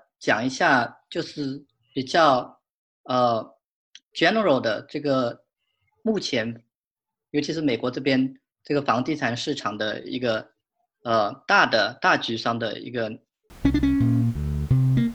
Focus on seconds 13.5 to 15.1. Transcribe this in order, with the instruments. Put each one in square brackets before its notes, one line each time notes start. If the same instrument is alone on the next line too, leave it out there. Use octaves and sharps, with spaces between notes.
[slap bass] C2 C#4
D4
C#4
A#2
D2
C3
A#3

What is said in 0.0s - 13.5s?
讲一下，就是比较呃 general 的这个 目前，尤其是美国这边这个房地产市场的一个呃大的大局上的一个